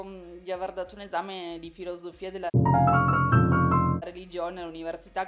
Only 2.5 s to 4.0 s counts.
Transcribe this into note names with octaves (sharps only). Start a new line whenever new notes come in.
F1 F2 C#3
A#5
F5 G#5
E6
C#6 F6
E6
C#6 F6
F1 F2 C#3 E6 G6
C#6 F6
C6 E6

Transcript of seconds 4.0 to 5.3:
religione all'università